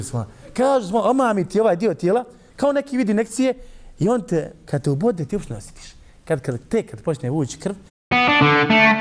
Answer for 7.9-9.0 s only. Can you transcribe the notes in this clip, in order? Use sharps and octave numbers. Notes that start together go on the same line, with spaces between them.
B3
D4
D3
A3